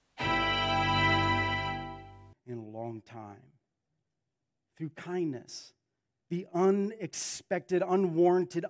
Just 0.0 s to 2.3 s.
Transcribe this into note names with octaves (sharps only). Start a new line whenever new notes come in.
G1 E4 G5 B5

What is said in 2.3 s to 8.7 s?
in a long time. Through kindness, the unexpected, unwarranted,